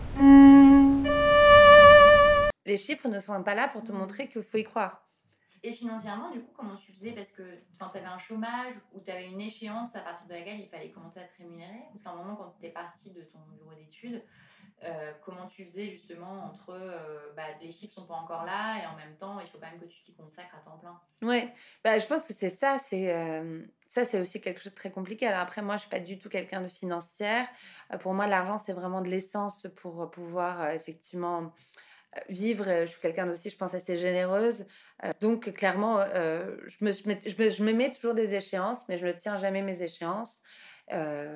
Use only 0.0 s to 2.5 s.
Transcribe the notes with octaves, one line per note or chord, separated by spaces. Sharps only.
C#4
D5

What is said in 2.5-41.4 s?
les chiffres ne sont pas là pour te Mhm. montrer qu'il faut y croire. Et financièrement, du coup, comment tu faisais? Parce que tu avais un chômage ou tu avais une échéance à partir de laquelle il fallait commencer à te rémunérer? Parce qu'à un moment, quand tu es parti de ton bureau d'études, euh, comment tu faisais justement entre euh, bah, les chiffres sont pas encore là et en même temps, il faut quand même que tu t'y consacres à temps plein? Ouais, bah, je pense que c'est ça, c'est euh, ça c'est aussi quelque chose de très compliqué. Alors après, moi, je suis pas du tout quelqu'un de financière. Euh, pour moi, l'argent, c'est vraiment de l'essence pour pouvoir effectivement vivre. Euh, Je suis quelqu'un aussi, je pense, assez généreuse. Euh, donc, clairement, euh, je, me, je, me, je me- je me mets toujours des échéances, mais je ne tiens jamais mes échéances.